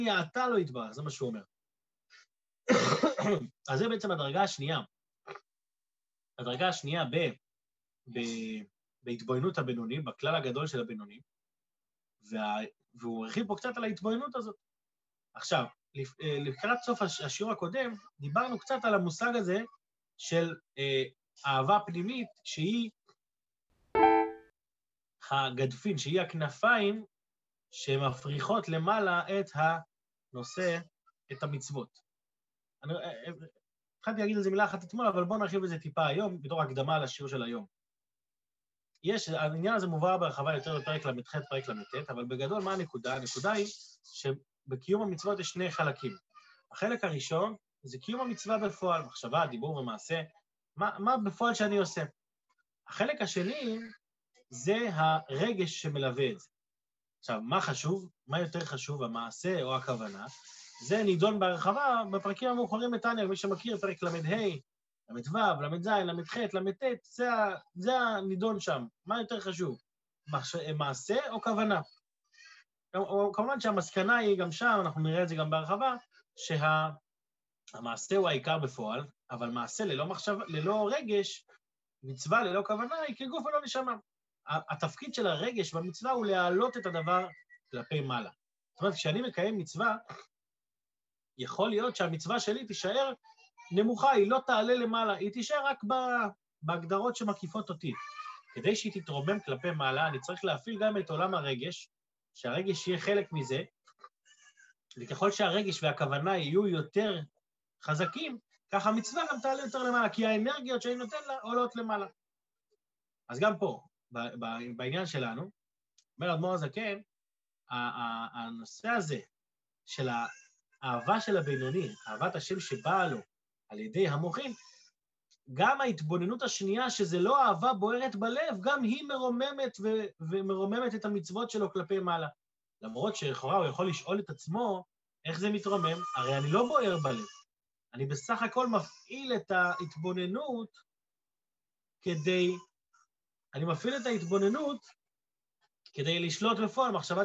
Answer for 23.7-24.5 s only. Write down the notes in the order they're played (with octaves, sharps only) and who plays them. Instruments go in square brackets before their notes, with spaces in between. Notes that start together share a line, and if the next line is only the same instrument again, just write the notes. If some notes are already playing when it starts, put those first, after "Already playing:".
[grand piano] A4
E4
G5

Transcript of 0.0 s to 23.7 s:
יעתה לא יתברך, זה מה שהוא אומר. אז זה בעצם הדרגה השנייה. הדרגה השנייה ב, ב, בהתבוננות הבינוני, בכלל הגדול של הבינוני, וה, והוא הרחיב פה קצת על ההתבוננות הזאת. עכשיו, לקראת סוף השיעור הקודם, דיברנו קצת על המושג הזה של אה, אהבה פנימית, שהיא